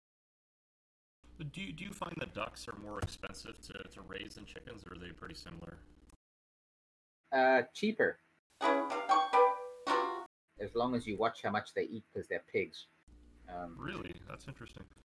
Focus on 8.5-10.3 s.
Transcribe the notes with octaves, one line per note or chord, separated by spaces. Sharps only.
C#4 E4 G#4 F#5
C3 F5
G5 C#6
B4 D5 G5
C3 F#3 F4 F#4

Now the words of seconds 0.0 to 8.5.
Do you, do you find that ducks are more expensive to, to raise than chickens, or are they pretty similar? Uh, cheaper,